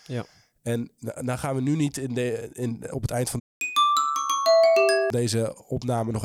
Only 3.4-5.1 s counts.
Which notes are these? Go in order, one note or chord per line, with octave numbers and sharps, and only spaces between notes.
D#7
D6
E6
C#6
C#6
E5
F#5
G4
G#6